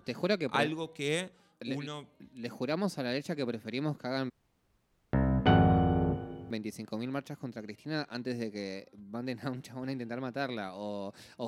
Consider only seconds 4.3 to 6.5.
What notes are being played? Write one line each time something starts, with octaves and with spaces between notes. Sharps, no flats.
C2
G#1 F2 F#5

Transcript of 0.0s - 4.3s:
Te juro que... algo que Le- uno Le juramos a la derecha que preferimos que hagan